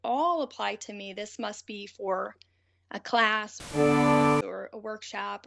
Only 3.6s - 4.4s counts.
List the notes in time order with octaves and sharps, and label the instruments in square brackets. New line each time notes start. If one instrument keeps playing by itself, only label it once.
[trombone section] D3 [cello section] B3 D4 A4 D5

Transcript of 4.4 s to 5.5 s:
or a workshop